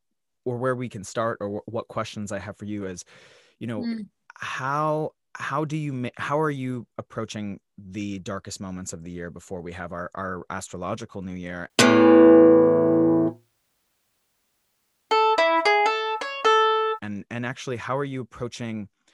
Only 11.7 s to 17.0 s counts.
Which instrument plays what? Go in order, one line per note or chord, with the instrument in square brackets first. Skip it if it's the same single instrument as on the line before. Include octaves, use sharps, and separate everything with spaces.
[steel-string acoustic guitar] E2 A2 E3
[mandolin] A4
E4
G#4
A4
C#5
A4